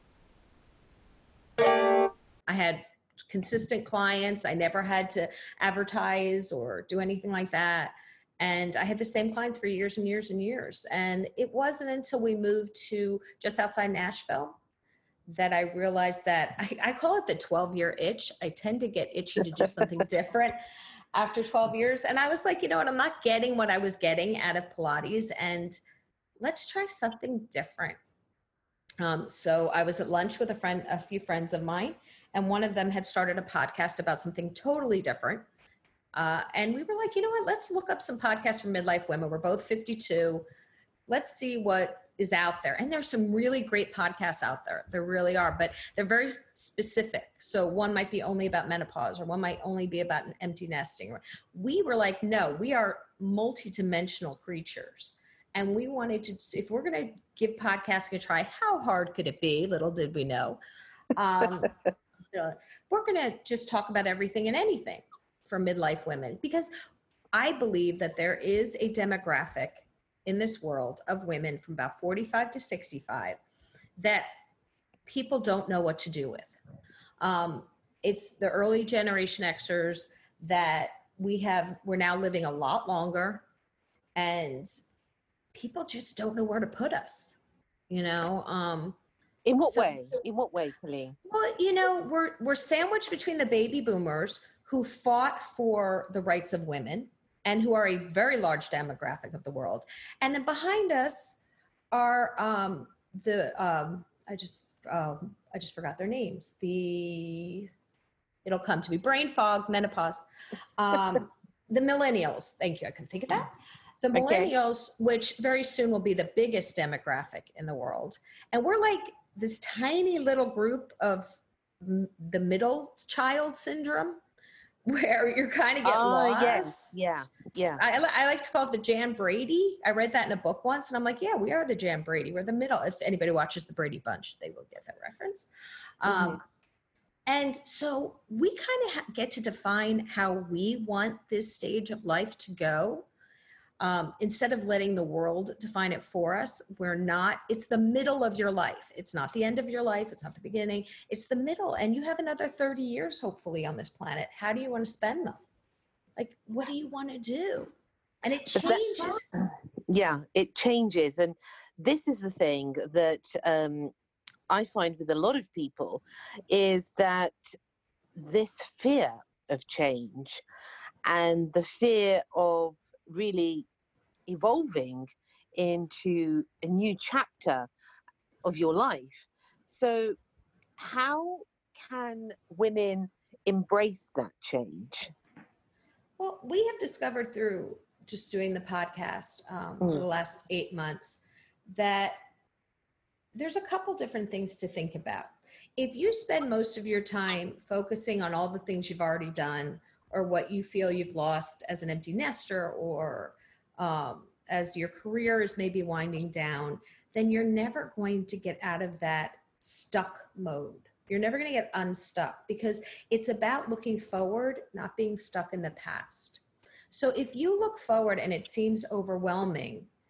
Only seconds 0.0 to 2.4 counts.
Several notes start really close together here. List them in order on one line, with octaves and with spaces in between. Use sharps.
A#3 A3 D5 G4